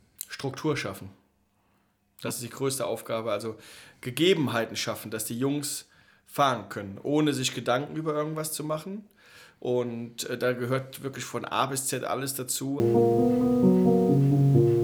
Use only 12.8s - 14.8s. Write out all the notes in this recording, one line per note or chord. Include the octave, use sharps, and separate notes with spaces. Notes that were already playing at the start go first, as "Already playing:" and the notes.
Already playing: A#2 G#3
A#3
B3
B3
F#3
A#3
C#3
C#3
A#2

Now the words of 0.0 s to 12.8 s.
Struktur schaffen. Das ist die größte Aufgabe. Also Gegebenheiten schaffen, dass die Jungs fahren können, ohne sich Gedanken über irgendwas zu machen und äh, da gehört wirklich von A bis Z alles dazu.